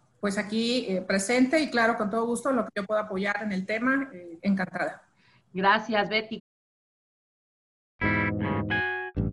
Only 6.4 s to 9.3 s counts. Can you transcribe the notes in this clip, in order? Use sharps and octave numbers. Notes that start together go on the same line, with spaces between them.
E2 G#2 B2 G3 E4
D2 G2 C#3
F#4 G#5
A1 G2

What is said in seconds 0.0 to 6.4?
pues aquí eh, presente y claro, con todo gusto, lo que yo pueda apoyar en el tema, eh, encantada. Gracias, Betty.